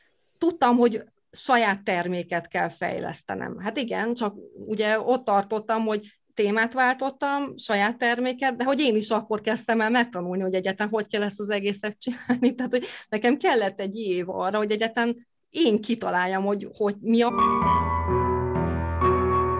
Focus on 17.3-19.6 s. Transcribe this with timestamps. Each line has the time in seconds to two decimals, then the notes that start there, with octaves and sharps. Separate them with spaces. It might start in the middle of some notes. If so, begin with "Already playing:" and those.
Already playing: C#3 G3 A#3 B5 D6
17.38 C#6
17.61 E2 B5
18.08 B2 F#3
18.55 E2
19.01 B2 F#3 C#6